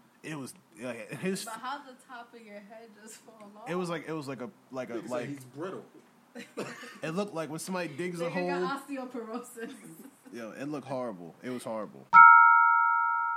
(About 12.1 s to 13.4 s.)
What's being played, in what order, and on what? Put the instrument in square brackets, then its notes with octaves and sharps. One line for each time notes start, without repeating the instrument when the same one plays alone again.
[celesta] A#5 E6 F6 C#7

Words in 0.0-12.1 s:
It was like his. But how the top of your head just fall off? It was like it was like a like a Nigga said like he's brittle. it looked like when somebody digs a Nigga hole. got osteoporosis. Yo, it looked horrible. It was horrible.